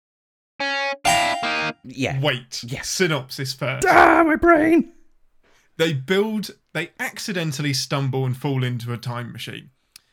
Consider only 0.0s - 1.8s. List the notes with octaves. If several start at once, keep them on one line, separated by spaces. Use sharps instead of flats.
C#4
D4 E4 F5 G5 A#5
A#3 D#4